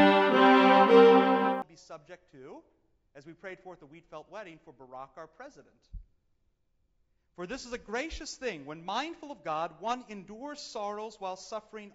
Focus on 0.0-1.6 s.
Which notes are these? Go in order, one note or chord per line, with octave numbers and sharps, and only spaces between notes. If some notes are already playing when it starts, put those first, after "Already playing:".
Already playing: G3 D4
G3 C4
G3 C4 A#4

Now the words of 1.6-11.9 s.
to be subject to as we prayed forth the Wheatfelt wedding for Barack, our president. For this is a gracious thing when mindful of God, one endures sorrows while suffering